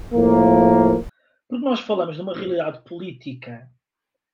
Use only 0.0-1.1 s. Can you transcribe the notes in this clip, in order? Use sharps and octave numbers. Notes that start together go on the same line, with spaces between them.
A2 F3 A#3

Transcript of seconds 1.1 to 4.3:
Porque nós falamos de uma realidade política